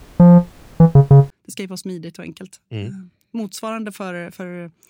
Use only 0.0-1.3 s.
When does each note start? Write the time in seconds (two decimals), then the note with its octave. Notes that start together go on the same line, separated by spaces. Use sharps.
0.20 F3
0.80 E3
0.95 C#3
1.11 C#3